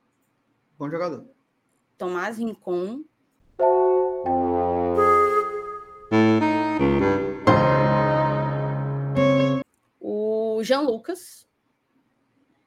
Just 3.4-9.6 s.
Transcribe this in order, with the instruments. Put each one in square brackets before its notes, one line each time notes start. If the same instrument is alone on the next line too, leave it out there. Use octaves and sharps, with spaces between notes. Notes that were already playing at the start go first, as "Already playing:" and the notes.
[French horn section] F#4 [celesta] C5 E5 A5
[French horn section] F2 [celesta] G5
[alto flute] G#4
[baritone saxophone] A2
D#4
C#2
G2
[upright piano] E1 C#2 C6 [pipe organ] C#3 [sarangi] D#4 [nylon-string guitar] C5
[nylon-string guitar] C4 [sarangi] C#5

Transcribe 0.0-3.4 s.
Bom jogador. Tomás Rincon,